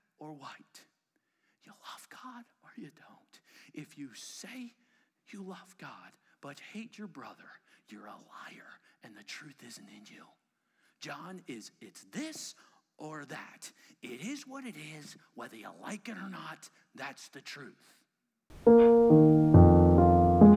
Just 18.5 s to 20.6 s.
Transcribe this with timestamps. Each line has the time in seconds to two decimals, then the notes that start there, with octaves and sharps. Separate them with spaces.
18.66 A#3
19.10 D#3
19.54 F2
19.98 F4
20.41 G#3